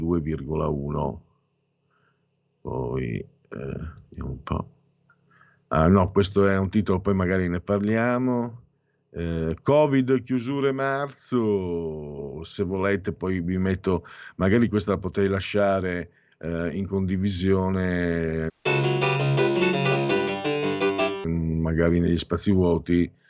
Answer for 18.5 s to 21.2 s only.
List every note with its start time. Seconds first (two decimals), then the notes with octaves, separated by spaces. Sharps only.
18.66 C#2 F#4 A4
18.84 F#3
19.02 C#3 G4 B4
19.20 C#2
19.37 C#2 G4 B4
19.55 F#3
19.61 F#4 A4
19.73 C#3
19.85 G4 B4
19.91 C#2
20.09 G2 G4 B4
20.27 G3
20.45 D3
20.63 G2
20.81 G2 G4 B4
20.99 G3 E4 G4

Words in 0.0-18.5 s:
2,1. Poi, eh, vediamo un po'. Ah no, questo è un titolo, poi magari ne parliamo. Eh, Covid, chiusure marzo, se volete poi vi metto, magari questa la potrei lasciare eh, in condivisione,